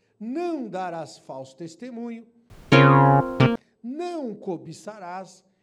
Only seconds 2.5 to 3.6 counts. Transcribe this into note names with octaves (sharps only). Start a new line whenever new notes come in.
C#3 C4 F4 A#4 C#5
C3 A#3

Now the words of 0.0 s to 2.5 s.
não darás falso testemunho,